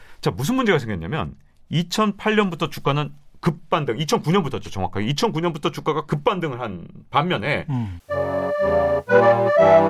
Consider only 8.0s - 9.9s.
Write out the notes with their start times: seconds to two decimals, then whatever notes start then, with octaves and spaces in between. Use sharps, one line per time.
8.10 F#2 C#3 F#3 D5
8.60 E2 C#3 G3
9.08 A#2 G3 B4
9.21 D5
9.45 D5
9.57 G2 E3 G3 E5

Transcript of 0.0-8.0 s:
자 무슨 문제가 생겼냐면 2008년부터 주가는 급반등, 2009년부터죠 정확하게 2009년부터 주가가 급반등을 한 반면에 음.